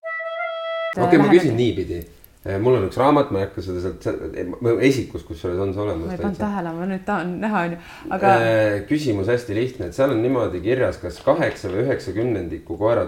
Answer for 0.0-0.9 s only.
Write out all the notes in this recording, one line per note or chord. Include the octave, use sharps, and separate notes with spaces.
E5
E5
F5
E5